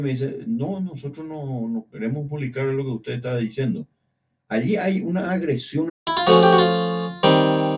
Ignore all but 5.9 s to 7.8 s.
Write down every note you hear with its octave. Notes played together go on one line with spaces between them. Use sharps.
E4
F4
F3 A3 C#4 F#4
G4
F#4
F4
D#3 G3 C4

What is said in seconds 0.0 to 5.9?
me dice, no, nosotros no, no queremos publicar lo que usted está diciendo. Allí hay una agresión